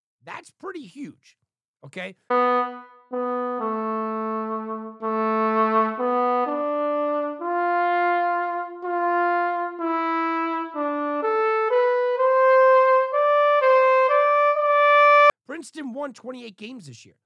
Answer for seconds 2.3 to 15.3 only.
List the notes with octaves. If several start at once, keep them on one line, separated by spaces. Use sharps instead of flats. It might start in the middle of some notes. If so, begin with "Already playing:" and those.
Already playing: B3
B3
A3
A3
B3
D4
F4
F4
E4
D4
A4
B4
C5
D5
C5
D5
D5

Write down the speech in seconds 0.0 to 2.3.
That's pretty huge. Okay.